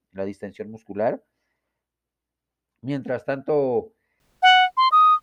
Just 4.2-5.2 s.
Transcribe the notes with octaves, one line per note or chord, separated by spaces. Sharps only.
F#5
C6
D#6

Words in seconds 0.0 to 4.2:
la distensión muscular. Mientras tanto,